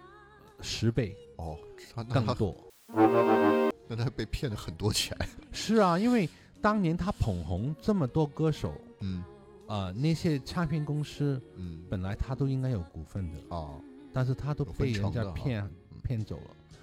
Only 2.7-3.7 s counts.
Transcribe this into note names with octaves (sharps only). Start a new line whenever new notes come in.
A2 A#3 D#4 G4 C5
A#2
A2
G#2